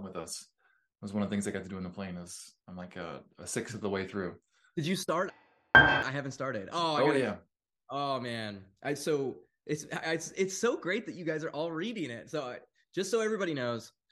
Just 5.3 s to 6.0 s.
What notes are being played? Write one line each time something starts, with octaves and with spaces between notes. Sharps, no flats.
G6